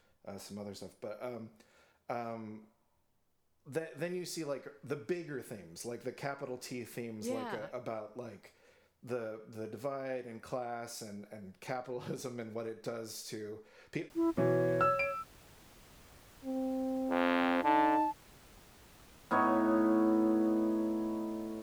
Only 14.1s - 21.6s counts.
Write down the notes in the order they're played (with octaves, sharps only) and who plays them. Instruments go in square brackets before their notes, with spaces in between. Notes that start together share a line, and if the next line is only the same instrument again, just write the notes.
[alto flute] E4
[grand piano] B2 E3 [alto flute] C#5
[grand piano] E6
D7
[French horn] C4
[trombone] F2
[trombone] D3 [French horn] D#4 [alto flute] A5
[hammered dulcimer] A2 B3 D#4 C#5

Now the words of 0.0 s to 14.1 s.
uh, some other stuff. But um, um, th- then you see like the bigger themes, like the capital T themes, like Yeah. uh, about like the the divide in class and and capitalism and what it does to people.